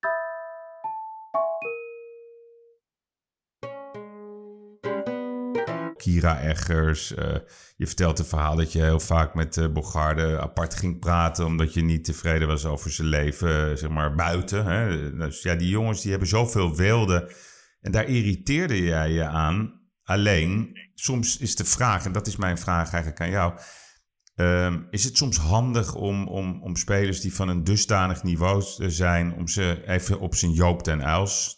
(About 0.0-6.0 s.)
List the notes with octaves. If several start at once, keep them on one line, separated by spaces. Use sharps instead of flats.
E5 B5 D#6 E6 G6 A6
A5
E5 F#5 G#5 C6 C#6
A#4 D#7
C#4
G#3
G3 G#3 C#4
B3
G4 A#4
E3 F3 C#4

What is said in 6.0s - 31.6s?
Kira Eggers. eh, je vertelt het verhaal dat je heel vaak met uh, Bogarde apart ging praten... omdat je niet tevreden was over zijn leven, eh, zeg maar, buiten. Hè? Dus ja, die jongens die hebben zoveel weelde. En daar irriteerde jij je aan. Alleen, soms is de vraag, en dat is mijn vraag eigenlijk aan jou... Ehm, is het soms handig om, om, om spelers die van een dusdanig niveau zijn, om ze even op zijn Joop den Uils